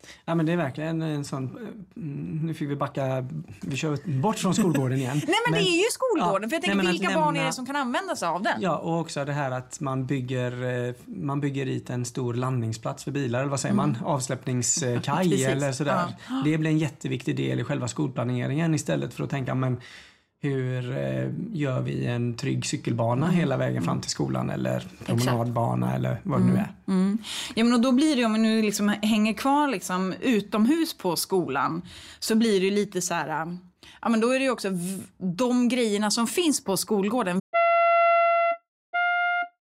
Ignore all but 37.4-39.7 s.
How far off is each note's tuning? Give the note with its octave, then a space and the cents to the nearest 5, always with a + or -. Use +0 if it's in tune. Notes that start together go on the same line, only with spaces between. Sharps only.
F5 -45
F5 +15